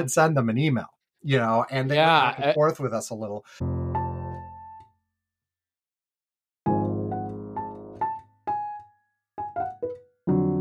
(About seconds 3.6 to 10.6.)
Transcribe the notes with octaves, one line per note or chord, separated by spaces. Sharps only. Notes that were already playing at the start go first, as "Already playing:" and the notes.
Already playing: F1 F2
A5
G#1 G#2 F3 G#5
F#5
A5
A5
G#5
G#5
F5
F#5
B4
F2 D3 F#3